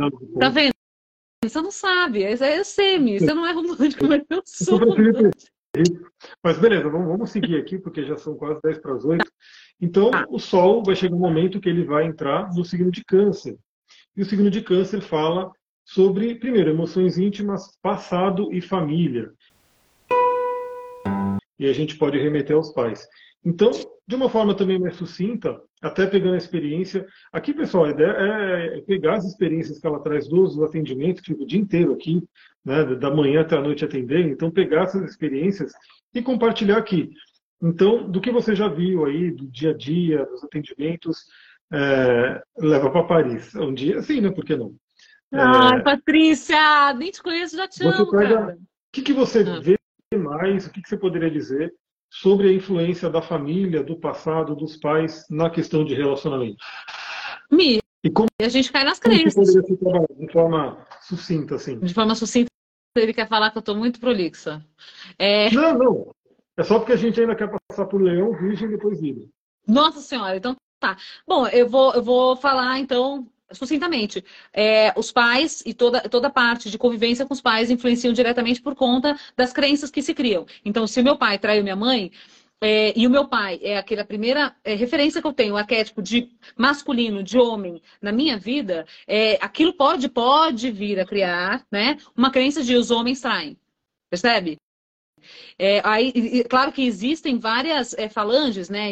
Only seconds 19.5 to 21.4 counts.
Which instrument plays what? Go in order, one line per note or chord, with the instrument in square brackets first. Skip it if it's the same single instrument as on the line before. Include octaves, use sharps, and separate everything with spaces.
[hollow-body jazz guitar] B4
G2